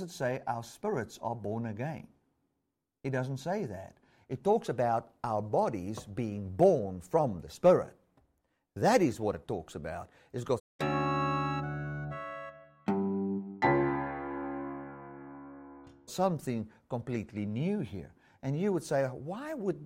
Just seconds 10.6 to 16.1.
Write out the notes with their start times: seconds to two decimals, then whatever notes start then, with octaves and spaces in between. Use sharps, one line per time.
10.80 D2 C#4 C#5 E6
11.63 F#5
12.11 C#5 E5
12.88 G2
13.62 C#2 C#4 F4 G5 A5 B6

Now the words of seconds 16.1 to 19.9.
something completely new here. And you would say, why would